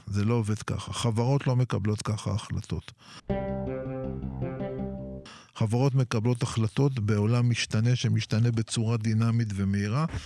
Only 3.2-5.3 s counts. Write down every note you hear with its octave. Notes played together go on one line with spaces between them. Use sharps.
C2 G3
C2
C3
C3
C2
C2
C3 F3
C3 G3
C2 G3
C2